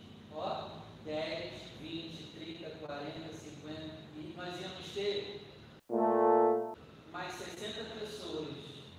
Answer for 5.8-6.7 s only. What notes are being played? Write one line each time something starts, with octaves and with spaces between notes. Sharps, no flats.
A#2 A3